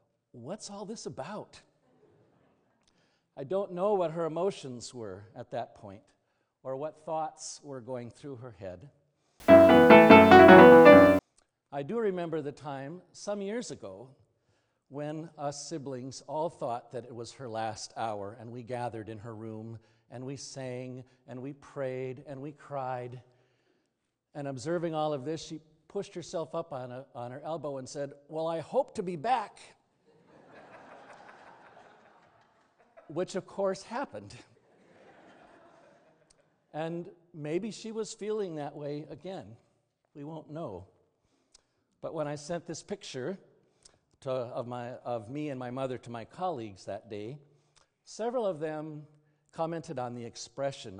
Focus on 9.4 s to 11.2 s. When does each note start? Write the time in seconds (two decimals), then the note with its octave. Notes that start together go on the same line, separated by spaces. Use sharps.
9.48 F#2 E4 E5
9.69 E3 B3 B4
9.90 E3 A3 A4
10.10 F#2 A3 A4
10.30 F#2 F#4
10.39 E4
10.48 E3 F#3 F#4
10.58 B3 B4
10.72 E3
10.85 D4 D5
10.92 F#2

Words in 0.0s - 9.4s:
What's all this about? I don't know what her emotions were at that point or what thoughts were going through her head.